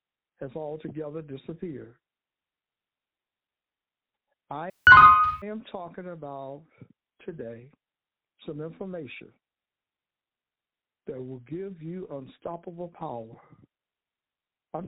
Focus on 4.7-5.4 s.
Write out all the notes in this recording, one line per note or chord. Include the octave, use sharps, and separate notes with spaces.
F#6
C6
D#6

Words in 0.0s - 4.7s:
has altogether disappeared. I